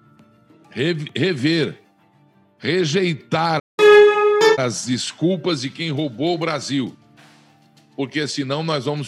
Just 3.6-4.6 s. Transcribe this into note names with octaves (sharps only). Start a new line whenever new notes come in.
G#4
A4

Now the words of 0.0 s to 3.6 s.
rever, rejeitar